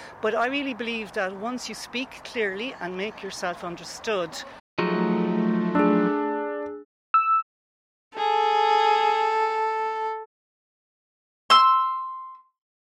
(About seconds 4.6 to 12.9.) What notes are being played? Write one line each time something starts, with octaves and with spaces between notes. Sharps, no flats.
F3 F#3 A3 D#4 G#4
D4 G#4 E6
E6
G#4 A4
C6 E6